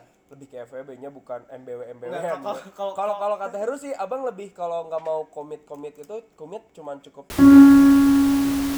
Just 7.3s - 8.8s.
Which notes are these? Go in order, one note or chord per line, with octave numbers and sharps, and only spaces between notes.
C#4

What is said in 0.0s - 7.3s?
Ya. Lebih ke FWB-nya bukan MBW MBW. Kalau- kalau- kata Heru sih abang lebih kalau nggak mau komit-komit itu komit cuman cukup